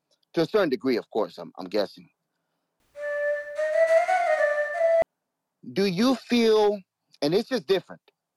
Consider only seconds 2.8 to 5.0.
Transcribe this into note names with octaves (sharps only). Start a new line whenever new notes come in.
D5
D#5
E5
E5
F5
F#5
F5
D#5
D5
F5
E5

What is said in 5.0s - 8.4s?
Do you feel, and it's just different.